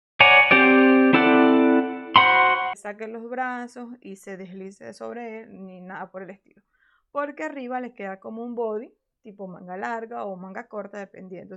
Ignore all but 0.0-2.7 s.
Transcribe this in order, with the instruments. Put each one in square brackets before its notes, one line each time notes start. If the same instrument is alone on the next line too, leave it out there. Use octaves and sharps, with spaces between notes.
[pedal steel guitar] C#5 D5 F#5 G#5 A#5
C4 G4 C5 D5
C4 E4 A4 D5 F#5
F#4 C5 F#5 B5 C6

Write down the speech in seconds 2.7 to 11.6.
saque los brazos y se deslice sobre él, ni nada por el estilo. Porque arriba le queda como un body, tipo manga larga o manga corta, dependiendo